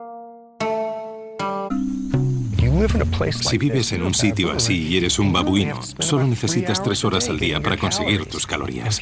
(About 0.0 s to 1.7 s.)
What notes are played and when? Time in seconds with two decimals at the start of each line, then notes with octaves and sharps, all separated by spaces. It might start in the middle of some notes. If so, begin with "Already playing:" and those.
Already playing: A#3
0.60 A3
1.39 G3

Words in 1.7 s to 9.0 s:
Si vives en un sitio así y eres un babuino, solo necesitas tres horas al día para conseguir tus calorías.